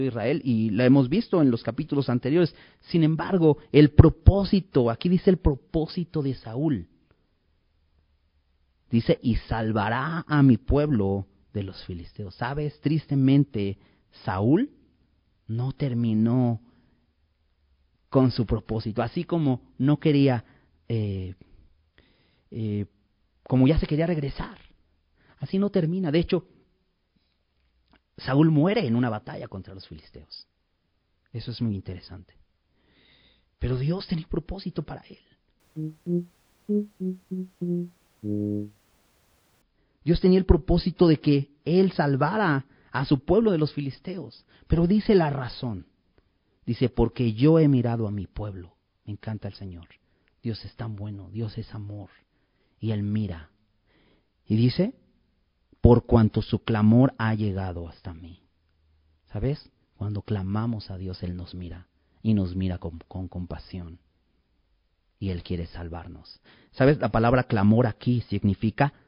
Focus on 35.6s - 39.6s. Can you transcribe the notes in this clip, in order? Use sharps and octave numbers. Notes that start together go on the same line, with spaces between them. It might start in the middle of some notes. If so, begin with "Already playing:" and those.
D#3
F3
G#3
F#3
F#3
F3
G#2